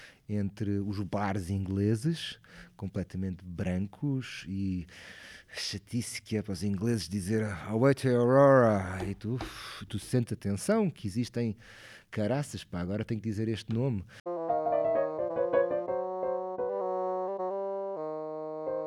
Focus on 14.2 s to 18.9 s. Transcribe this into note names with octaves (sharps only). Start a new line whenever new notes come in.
F3
E3
D#3 D#5 F5
F5
D5 E5
E5
C#5 D#5
F3 C5 D5
E3
B4 C#5
F3
B4 C#5
C5 D5
F#3 C5
C5
F#3 B4
G3
F#3
G3
F#3
G3
D#3
C5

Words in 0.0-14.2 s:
entre os bares ingleses, completamente brancos e chatice que é para os ingleses dizer Await Aurora e tu, tu sentes a tensão que existem caraças, pá, agora tenho que dizer este nome.